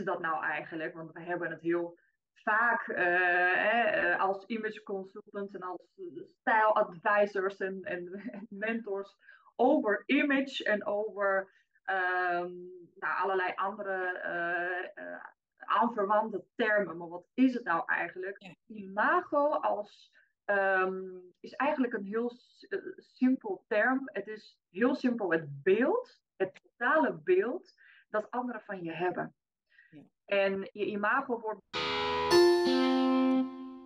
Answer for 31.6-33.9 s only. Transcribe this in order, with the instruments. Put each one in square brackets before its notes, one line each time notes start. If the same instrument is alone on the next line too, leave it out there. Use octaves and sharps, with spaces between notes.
[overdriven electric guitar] G#4 B4
[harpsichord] F4 A5
[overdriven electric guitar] C4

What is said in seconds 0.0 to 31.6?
dat nou eigenlijk? Want we hebben het heel vaak uh, als image consultants en als style advisors en, en, mentors over image en over um, nou, allerlei andere uh, aanverwante termen. Maar wat is het nou eigenlijk? Imago als, um, is eigenlijk een heel simpel term. Het is heel simpel het beeld, het totale beeld dat anderen van je hebben. En je imago wordt